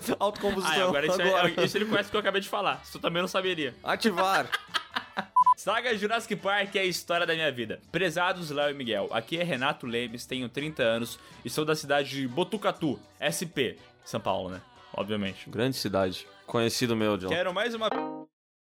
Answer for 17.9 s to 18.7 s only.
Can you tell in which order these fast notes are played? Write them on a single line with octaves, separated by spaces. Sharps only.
C4 D#3 D#4